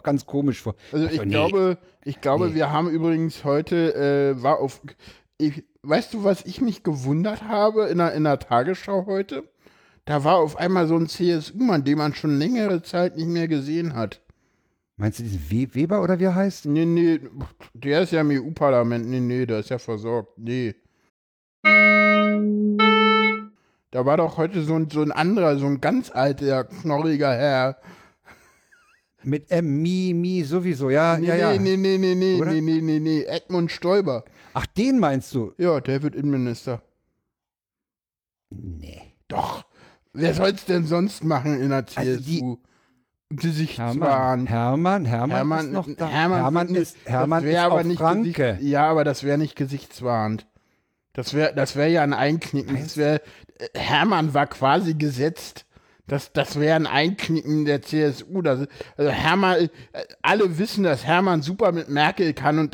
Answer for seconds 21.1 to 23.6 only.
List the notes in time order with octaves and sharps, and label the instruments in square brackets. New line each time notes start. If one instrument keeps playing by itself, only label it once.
[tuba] G#3 [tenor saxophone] D#4
[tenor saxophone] A4